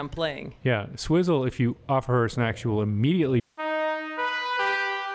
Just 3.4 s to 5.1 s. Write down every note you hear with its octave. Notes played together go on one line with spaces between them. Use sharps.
D#4
B4
G4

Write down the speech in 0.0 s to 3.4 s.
I'm playing." Yeah, Swizzle, if you offer her a snack, she will immediately